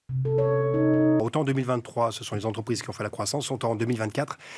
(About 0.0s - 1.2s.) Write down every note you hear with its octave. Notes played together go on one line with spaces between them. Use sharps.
C3
A4
C#5
D#4
D#4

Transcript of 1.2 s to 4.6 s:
Autant 2023, ce sont les entreprises qui ont fait la croissance, autant en 2024,